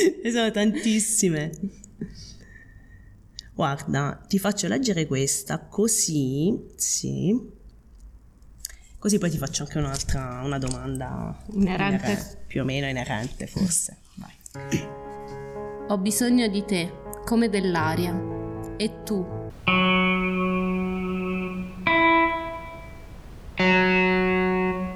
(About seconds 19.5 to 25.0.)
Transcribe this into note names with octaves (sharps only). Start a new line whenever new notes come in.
F#3
E4
F#3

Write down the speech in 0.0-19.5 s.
ne sono tantissime. Guarda, ti faccio leggere questa così, sì. Così poi ti faccio anche un'altra, una domanda Inerente. inere- più o meno inerente forse. Vai. Ho bisogno di te, come dell'aria, e tu,